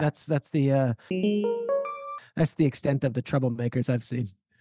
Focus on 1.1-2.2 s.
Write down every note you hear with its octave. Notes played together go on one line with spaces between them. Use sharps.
F#3
G#3
A#4
C#5
D6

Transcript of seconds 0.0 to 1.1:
that's that's the uh